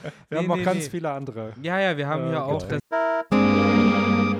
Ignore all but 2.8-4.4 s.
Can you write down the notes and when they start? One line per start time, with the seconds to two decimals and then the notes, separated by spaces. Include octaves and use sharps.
2.92 E4 A#4
3.32 G2 G#3 A#3 C4 D4 D6 D#6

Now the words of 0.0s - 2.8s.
Wir Nee, haben auch nee, ganz nee. viele andere. Ja, ja, wir haben Äh, hier auch Getränke.